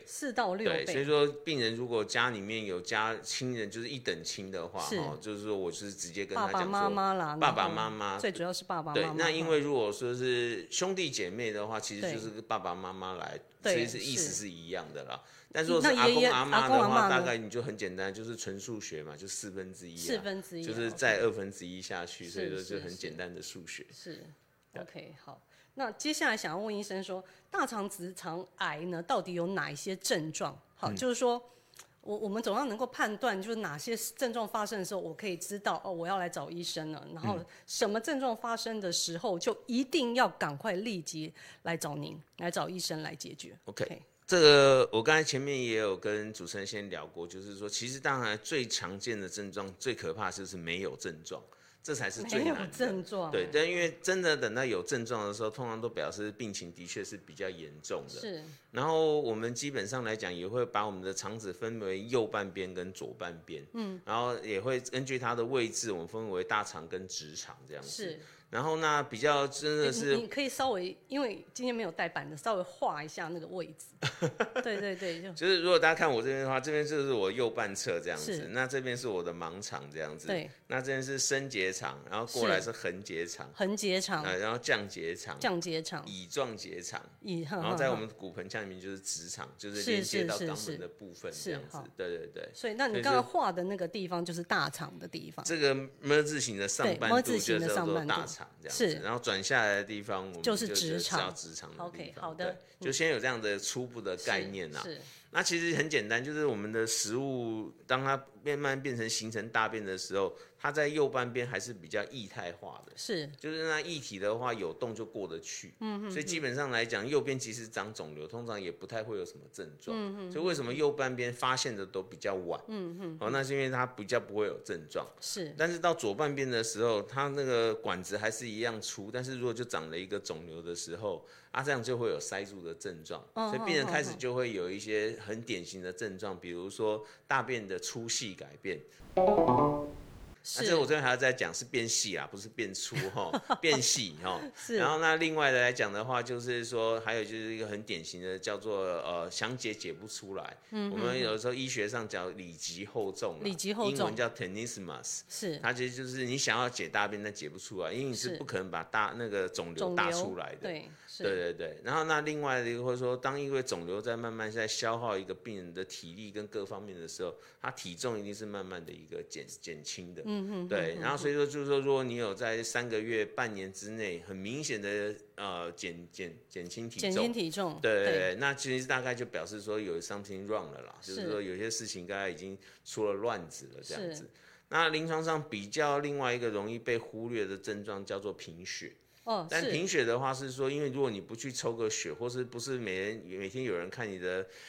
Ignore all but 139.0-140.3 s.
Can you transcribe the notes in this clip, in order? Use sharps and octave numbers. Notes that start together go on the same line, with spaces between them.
F#3
G#3
E3
B2
D3